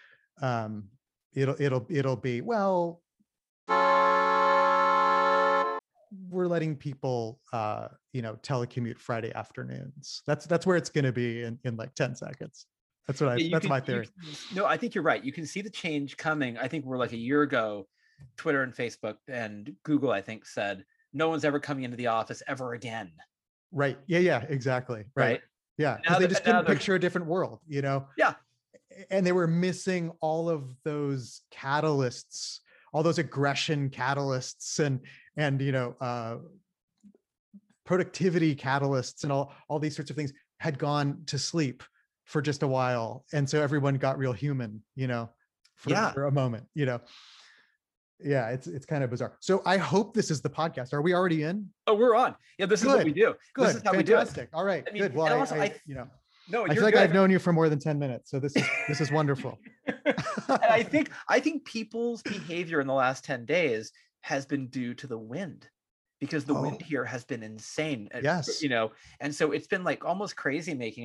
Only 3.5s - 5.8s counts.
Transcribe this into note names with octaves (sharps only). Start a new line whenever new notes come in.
F#3 C#4 F4 A4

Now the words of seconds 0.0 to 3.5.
Um it'll it'll it'll be well